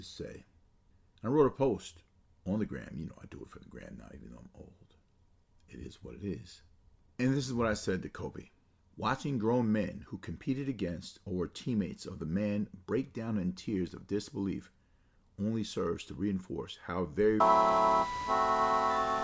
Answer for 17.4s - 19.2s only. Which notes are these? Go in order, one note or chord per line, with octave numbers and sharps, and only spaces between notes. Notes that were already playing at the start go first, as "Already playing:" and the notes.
Already playing: F#3 A3 C4 E4
B5
A3 C4 F#4
A5